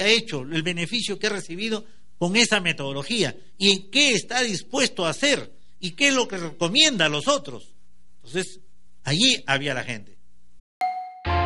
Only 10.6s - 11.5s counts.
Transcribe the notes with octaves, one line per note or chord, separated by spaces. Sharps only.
F#5
E2 D3 F3 C#4 F4 A5 C6